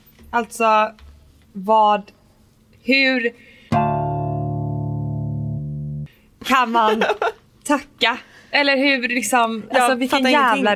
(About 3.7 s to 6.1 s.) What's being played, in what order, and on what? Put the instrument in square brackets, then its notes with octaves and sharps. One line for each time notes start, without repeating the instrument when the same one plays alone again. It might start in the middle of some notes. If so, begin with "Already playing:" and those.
[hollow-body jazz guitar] D2 [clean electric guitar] A2 F5 A5